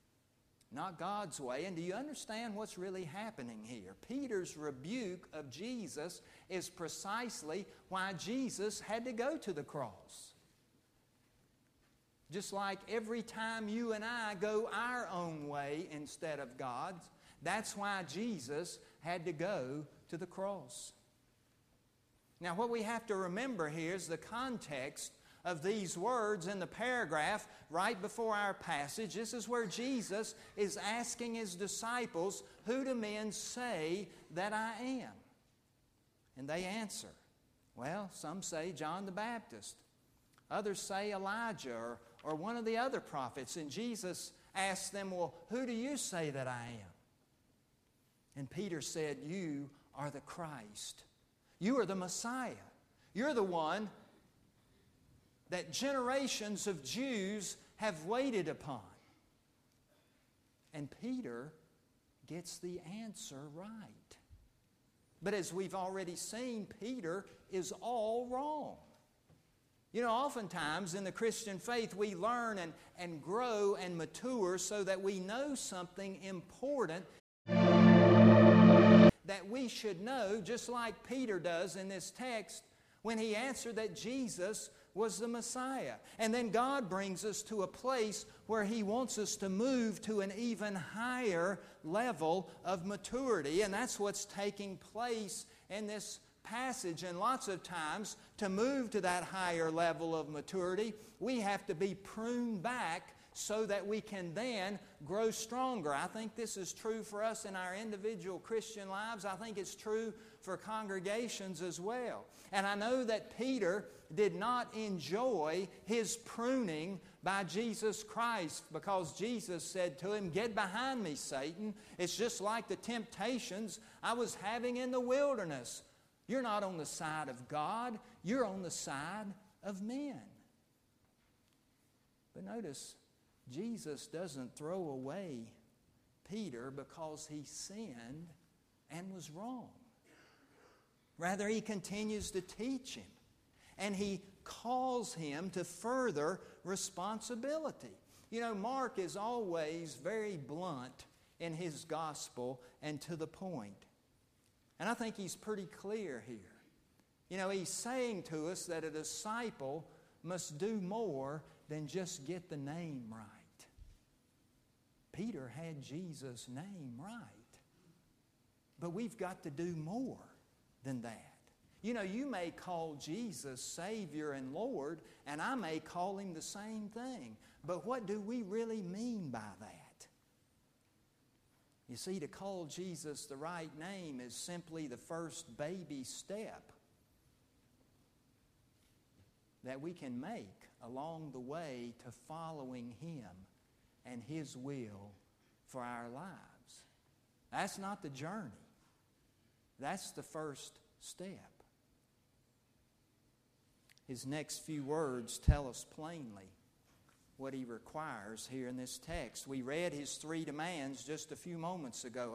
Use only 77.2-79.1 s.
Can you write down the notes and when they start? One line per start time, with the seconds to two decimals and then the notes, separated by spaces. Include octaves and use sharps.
77.45 A2 F3 A3 D5
77.99 D#5
78.55 D#5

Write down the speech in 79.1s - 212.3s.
that we should know, just like Peter does in this text when he answered that Jesus was the Messiah. And then God brings us to a place where He wants us to move to an even higher level of maturity. And that's what's taking place in this passage. And lots of times, to move to that higher level of maturity, we have to be pruned back so that we can then grow stronger. I think this is true for us in our individual Christian lives. I think it's true for congregations as well. And I know that Peter did not enjoy his pruning by Jesus Christ because Jesus said to him, Get behind me, Satan. It's just like the temptations I was having in the wilderness. You're not on the side of God, you're on the side of men. But notice, Jesus doesn't throw away Peter because he sinned and was wrong. Rather, he continues to teach him and he calls him to further responsibility. You know, Mark is always very blunt in his gospel and to the point. And I think he's pretty clear here. You know, he's saying to us that a disciple must do more than just get the name right. Peter had Jesus' name right. But we've got to do more than that. You know, you may call Jesus Savior and Lord, and I may call Him the same thing. But what do we really mean by that? You see, to call Jesus the right name is simply the first baby step that we can make along the way to following Him and His will for our lives. That's not the journey, that's the first step. His next few words tell us plainly what he requires here in this text. We read his three demands just a few moments ago.